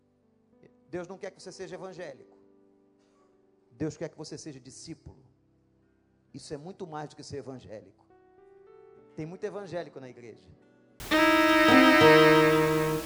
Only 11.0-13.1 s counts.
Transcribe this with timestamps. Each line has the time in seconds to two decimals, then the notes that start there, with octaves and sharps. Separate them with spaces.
11.11 D#4 E4
11.68 B3 C4
12.01 D#3